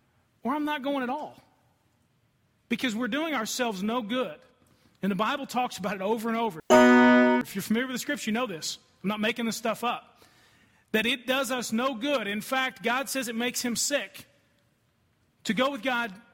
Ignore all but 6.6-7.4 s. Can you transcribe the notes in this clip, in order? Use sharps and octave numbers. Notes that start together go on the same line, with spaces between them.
B3 F#4 D#5 A#5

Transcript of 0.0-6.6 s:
or I'm not going at all. Because we're doing ourselves no good. And the Bible talks about it over and over.